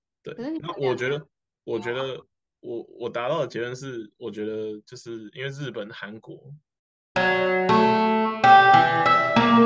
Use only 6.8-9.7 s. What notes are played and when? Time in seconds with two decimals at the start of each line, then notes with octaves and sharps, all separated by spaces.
7.16 F#3
7.69 A3
8.44 G4
8.74 E3
9.06 E5
9.36 A#3